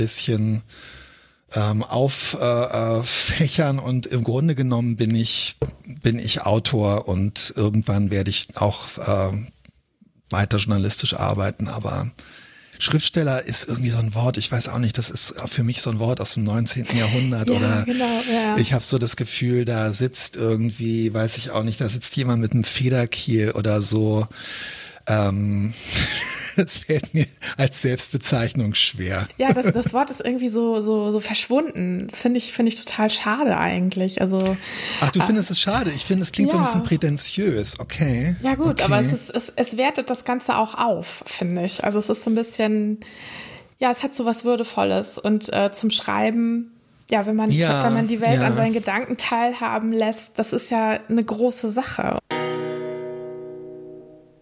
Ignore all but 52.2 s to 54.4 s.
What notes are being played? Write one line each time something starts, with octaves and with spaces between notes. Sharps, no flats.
B2 D#3 D#4